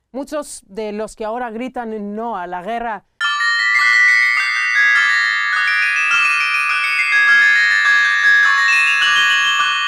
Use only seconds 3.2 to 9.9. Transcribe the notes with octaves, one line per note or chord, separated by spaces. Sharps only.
D6 F6 A6
A#6
B6
C7
D6 F#6 B6
B6
C#7
C#7
D#6 G6 C7
G6
G#6
D6 F6 A6
A#6
A6
D#6 F#6
D7
D#7
E7
D6 F6 E7
D#7
D7
D#7
D#6 F#6 D7
C#7
C7
G#6
D6 F6 G#6
A6
A#6
A6
D6 G6 G#6
G6
G#6
C#6 E6 G6 A6
A#6
E7
D#7
F7
D6 F#6 F#7
G7
F#7
G7
D6 F#6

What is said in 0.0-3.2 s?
Muchos de los que ahora gritan no a la guerra